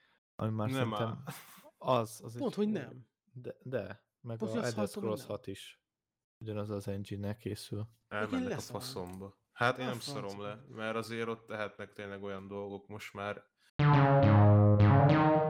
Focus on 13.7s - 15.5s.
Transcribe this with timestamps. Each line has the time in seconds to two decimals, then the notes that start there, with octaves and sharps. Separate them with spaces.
13.79 D3
13.93 C#3
14.23 G#2
14.80 G#2
14.90 C#3
14.99 D3
15.09 D#3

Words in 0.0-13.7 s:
Ami már Nem szerintem áll. az, az pont, egy- hogy nem. De, de meg Pont, a Elder Scrolls nem. 6 is ugyanaz az engine-nel készül. Elmennek a faszomba. Hát én A nem szarom le, mert azért ott tehetnek tényleg olyan dolgok most már,